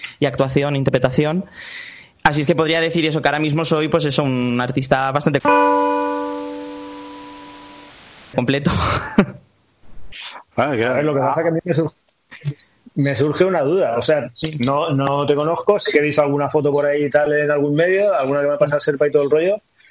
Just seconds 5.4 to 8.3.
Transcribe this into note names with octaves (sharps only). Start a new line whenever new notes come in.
D4 B4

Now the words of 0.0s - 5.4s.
y actuación, interpretación. Así es que podría decir eso, que ahora mismo soy, pues eso, un artista bastante